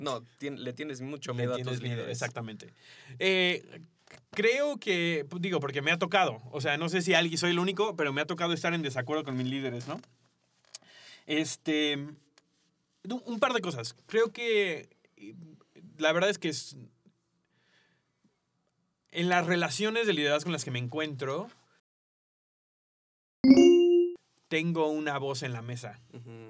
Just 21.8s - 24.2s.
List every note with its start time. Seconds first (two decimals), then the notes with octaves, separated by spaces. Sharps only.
23.44 C4
23.50 C#4
23.57 F4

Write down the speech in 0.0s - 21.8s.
No, tien- le tienes mucho miedo a tienes tus miedo, líderes. Exactamente. Eh, creo que, digo, porque me ha tocado. O sea, no sé si alguien soy el único, pero me ha tocado estar en desacuerdo con mis líderes, ¿no? Este. Un par de cosas. Creo que. eh, La verdad es que es. En las relaciones de liderazgo con las que me encuentro,